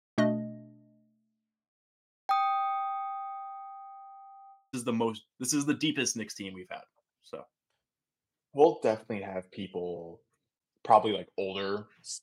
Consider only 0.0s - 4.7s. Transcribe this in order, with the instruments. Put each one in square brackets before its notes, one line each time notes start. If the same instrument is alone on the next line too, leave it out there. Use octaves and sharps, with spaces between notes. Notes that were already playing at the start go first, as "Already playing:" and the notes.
[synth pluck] B2 A3 D4 D#5
[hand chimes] G5 D#6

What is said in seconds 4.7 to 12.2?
is the most this is the deepest Knicks team we've had. So we'll definitely have people probably like older,